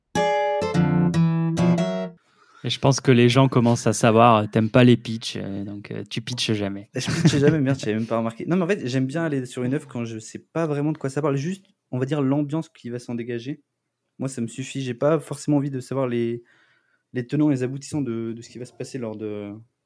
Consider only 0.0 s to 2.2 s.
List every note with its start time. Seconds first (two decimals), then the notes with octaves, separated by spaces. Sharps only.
0.15 G#4 D5
0.62 A4 C5
0.74 F2 D3 F3
1.14 E3
1.57 E2 B2 F3 E4
1.78 F#3 A#4 E5